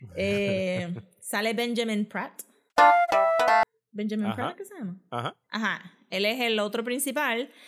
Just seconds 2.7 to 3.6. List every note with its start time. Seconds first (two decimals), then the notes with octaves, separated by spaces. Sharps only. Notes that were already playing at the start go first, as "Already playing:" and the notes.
2.78 D4 F4 F5
3.08 F5
3.12 G3 E5
3.39 B3
3.48 A3 F5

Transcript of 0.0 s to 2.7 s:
Eh, sale Benjamin Pratt.